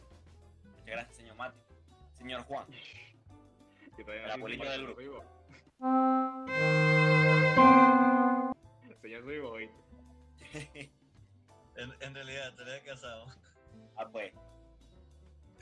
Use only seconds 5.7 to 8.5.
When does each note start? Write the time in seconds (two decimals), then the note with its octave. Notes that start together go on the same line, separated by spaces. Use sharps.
5.82 C4
6.51 D#3 C5
7.56 B3 C4 C6 D7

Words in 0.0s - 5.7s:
Muchas gracias, señor Matthew. Señor Juan. El no abuelito del vivo.